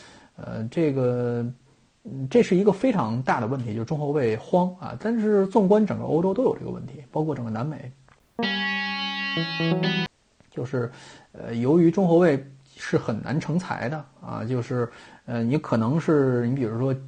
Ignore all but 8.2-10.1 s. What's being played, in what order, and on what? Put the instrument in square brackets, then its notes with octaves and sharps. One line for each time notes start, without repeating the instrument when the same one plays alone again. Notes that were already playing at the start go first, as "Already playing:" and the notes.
[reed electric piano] A#3
[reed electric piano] G3 [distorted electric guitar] C#4
[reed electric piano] E3
E3
F#3
[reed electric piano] G3 [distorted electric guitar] B3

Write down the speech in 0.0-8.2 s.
呃，这个，这是一个非常大的问题，就是中后卫荒啊。但是纵观整个欧洲都有这个问题，包括整个南美，